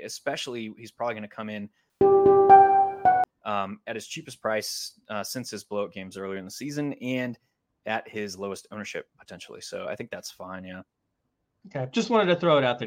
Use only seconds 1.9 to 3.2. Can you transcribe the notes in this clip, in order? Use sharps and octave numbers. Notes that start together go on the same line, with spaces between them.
G4
G4
G5
F#5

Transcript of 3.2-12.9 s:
um, at his cheapest price uh, since his blowout games earlier in the season, and at his lowest ownership potentially. So I think that's fine. Yeah. Okay. Just wanted to throw it out there.